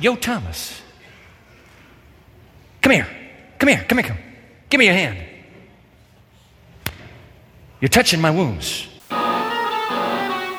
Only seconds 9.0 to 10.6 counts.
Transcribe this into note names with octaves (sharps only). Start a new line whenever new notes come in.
A#2 F#3 B3 G#4
A4
A#4
G#4
A4
A#2 F#3 B3 G#4
G4
F#4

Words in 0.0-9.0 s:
Yo, Thomas, come here. Come here. Come here. Come. Give me your hand. You're touching my wounds.